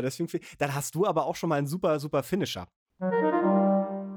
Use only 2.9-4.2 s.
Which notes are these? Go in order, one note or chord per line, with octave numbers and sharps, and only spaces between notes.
F#3
A#4
D#4
F4
G3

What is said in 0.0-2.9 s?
Deswegen, dann hast du aber auch schon mal einen super, super Finisher.